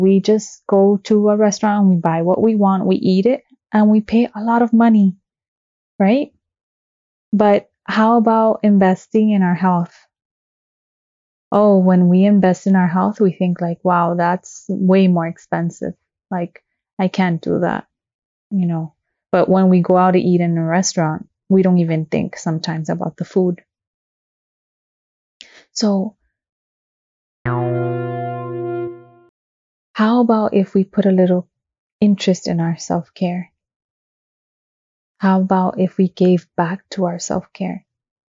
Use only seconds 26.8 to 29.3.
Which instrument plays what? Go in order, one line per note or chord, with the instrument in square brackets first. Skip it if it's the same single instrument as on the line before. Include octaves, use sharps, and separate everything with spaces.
[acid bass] B2 [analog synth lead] F4